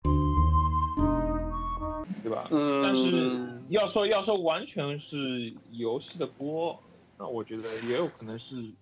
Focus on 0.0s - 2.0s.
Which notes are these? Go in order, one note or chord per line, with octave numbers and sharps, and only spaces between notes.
D2 C6
D#2
E1 D4 D#4
C#6
D#4